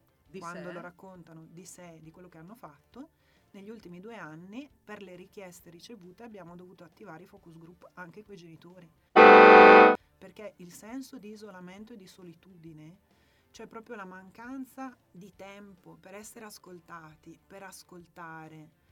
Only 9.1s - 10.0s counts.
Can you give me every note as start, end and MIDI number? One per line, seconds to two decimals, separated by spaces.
9.16 9.89 55
9.16 9.89 57
9.16 9.89 59
9.16 9.89 60
9.16 9.89 63
9.16 9.89 66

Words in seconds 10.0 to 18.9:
perché il senso di isolamento e di solitudine c'è proprio la mancanza di tempo per essere ascoltati, per ascoltare,